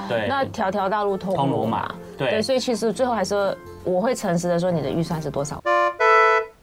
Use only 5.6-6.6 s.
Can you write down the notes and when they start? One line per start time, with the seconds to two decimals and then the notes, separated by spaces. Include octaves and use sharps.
5.66 F4 D5
6.00 A4 B4 E5